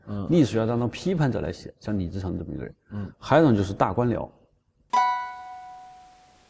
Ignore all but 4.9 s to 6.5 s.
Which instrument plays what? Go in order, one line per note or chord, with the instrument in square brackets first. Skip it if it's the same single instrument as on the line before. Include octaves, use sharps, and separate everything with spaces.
[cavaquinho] F#5 B5